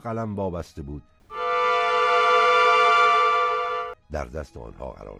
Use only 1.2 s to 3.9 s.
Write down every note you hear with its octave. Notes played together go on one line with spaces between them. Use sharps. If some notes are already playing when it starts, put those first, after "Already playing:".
A4 B4 F5 D6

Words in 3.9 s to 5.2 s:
در دست آنها قرار